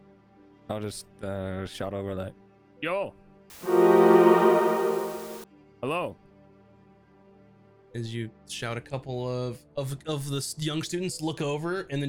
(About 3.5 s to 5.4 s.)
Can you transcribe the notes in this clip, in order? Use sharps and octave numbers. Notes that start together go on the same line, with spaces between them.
F3 A3 F#4 G4 A#4 D#5